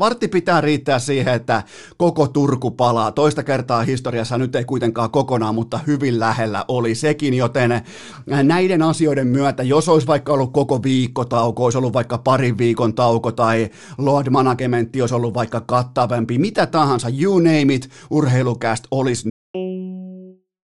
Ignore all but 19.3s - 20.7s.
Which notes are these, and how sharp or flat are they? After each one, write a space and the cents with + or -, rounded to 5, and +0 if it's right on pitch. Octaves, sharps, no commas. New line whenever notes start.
F#3 +5